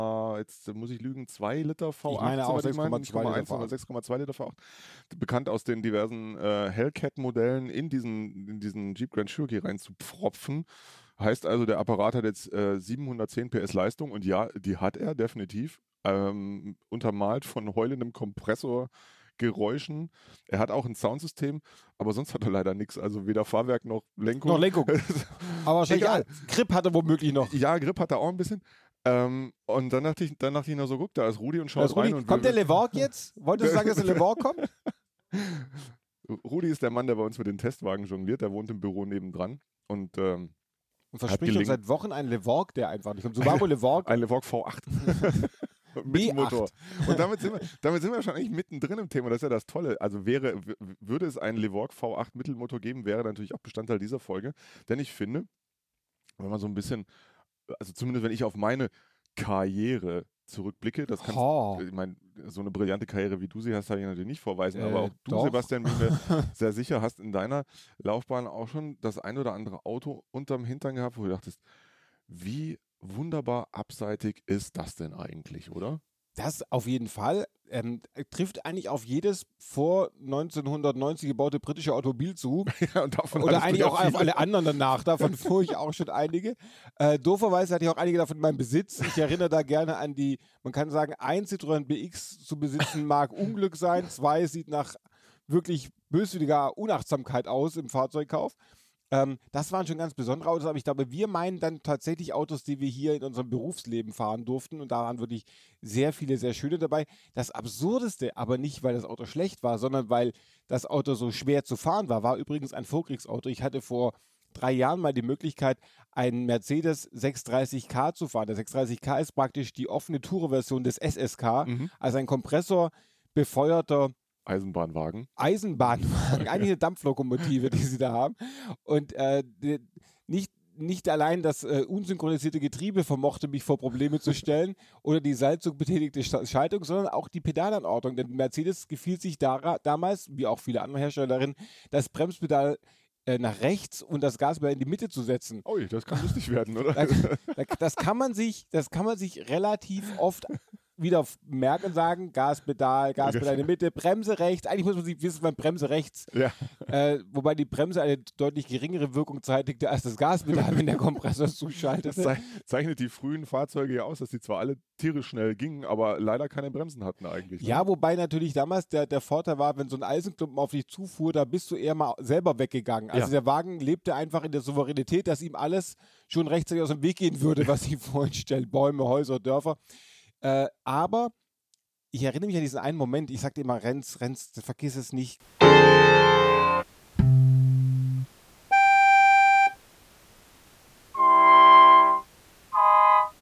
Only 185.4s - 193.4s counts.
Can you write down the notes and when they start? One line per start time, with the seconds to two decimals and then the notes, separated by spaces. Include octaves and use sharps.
185.61 F2 D3 G#4 A4 C5 A5
187.19 C3
188.72 G5
191.16 G3 E4 C6
192.74 D#5 G#5 B5 C6 D#6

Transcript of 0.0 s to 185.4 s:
jetzt muss ich lügen, 2 Liter V8, Ich meine auch soweit ich 6,2 nicht 1, Liter sondern 6,2 Liter V8, bekannt aus den diversen äh, Hellcat-Modellen in diesen, in diesen Jeep Grand Cherokee reinzupfropfen. Heißt also, der Apparat hat jetzt äh, 710 PS Leistung und ja, die hat er definitiv. Ähm, untermalt von heulendem Kompressor. Geräuschen. Er hat auch ein Soundsystem, aber sonst hat er leider nichts. Also weder Fahrwerk noch Lenkung. Noch Lenkung. Aber Egal. Grip hatte womöglich noch. Ja, Grip hat er auch ein bisschen. Ähm, und dann dachte ich, dann dachte ich noch so, guck, da ist Rudi und schaut rein. Und kommt der Levorg jetzt? Wolltest du sagen, dass der Levorg kommt? Rudi ist der Mann, der bei uns mit den Testwagen jongliert. Der wohnt im Büro nebendran. Und ähm, Und verspricht uns seit Wochen einen Levorg, der einfach nicht kommt. Subaru Levorg. ein Levorg V8. mit B8. Motor. Und damit sind, wir, damit sind wir schon eigentlich mittendrin im Thema. Das ist ja das Tolle. Also wäre, würde es einen Levorg V8 Mittelmotor geben, wäre natürlich auch Bestandteil dieser Folge. Denn ich finde, wenn man so ein bisschen, also zumindest wenn ich auf meine Karriere zurückblicke, das kann, Oh. ich meine, so eine brillante Karriere wie du sie hast, habe ich natürlich nicht vorweisen, Äh, aber auch du, doch. Sebastian, bin mir sehr sicher, hast in deiner Laufbahn auch schon das ein oder andere Auto unterm Hintern gehabt, wo du dachtest, wie wunderbar abseitig ist das denn eigentlich, oder? Das auf jeden Fall. Ähm, trifft eigentlich auf jedes vor 1990 gebaute britische Automobil zu. Ja, und davon Oder eigentlich auch auf alle anderen danach. Davon fuhr ich auch schon einige. Äh, dooferweise hatte ich auch einige davon in meinem Besitz. Ich erinnere da gerne an die, man kann sagen, ein Citroën BX zu besitzen mag Unglück sein. Zwei sieht nach wirklich böswilliger Unachtsamkeit aus im Fahrzeugkauf. Ähm, das waren schon ganz besondere Autos, aber ich glaube, wir meinen dann tatsächlich Autos, die wir hier in unserem Berufsleben fahren durften und da waren wirklich sehr viele, sehr schöne dabei. Das Absurdeste, aber nicht, weil das Auto schlecht war, sondern weil das Auto so schwer zu fahren war, war übrigens ein Vorkriegsauto. Ich hatte vor drei Jahren mal die Möglichkeit, einen Mercedes 630K zu fahren. Der 630K ist praktisch die offene Tourer-Version des SSK, also ein Kompressor befeuerter Eisenbahnwagen. Eisenbahnwagen, eigentlich eine Dampflokomotive, die sie da haben. Und äh, nicht, nicht allein das äh, unsynchronisierte Getriebe vermochte mich vor Probleme zu stellen oder die Seilzug betätigte Sch- Schaltung, sondern auch die Pedalanordnung. Denn Mercedes gefiel sich dara- damals, wie auch viele andere Hersteller darin, das Bremspedal äh, nach rechts und das Gaspedal in die Mitte zu setzen. Ui, das kann lustig werden, oder? Da, da, das kann man sich, das kann man sich relativ oft wieder merken und sagen, Gaspedal, Gaspedal in der Mitte, Bremse rechts. Eigentlich muss man sich wissen, wann Bremse rechts. Ja. Äh, wobei die Bremse eine deutlich geringere Wirkung zeitigte als das Gaspedal, wenn der Kompressor Das zuschaltete. zei- zeichnet die frühen Fahrzeuge ja aus, dass die zwar alle tierisch schnell gingen, aber leider keine Bremsen hatten eigentlich. ne? Ja, wobei natürlich damals der, der Vorteil war, wenn so ein Eisenklumpen auf dich zufuhr, da bist du eher mal selber weggegangen. Also Ja. der Wagen lebte einfach in der Souveränität, dass ihm alles schon rechtzeitig aus dem Weg gehen würde, was ihm vorhin stellt. Bäume, Häuser, Dörfer. Äh, aber ich erinnere mich an diesen einen Moment, ich sagte immer, Renz, Renz, vergiss es nicht,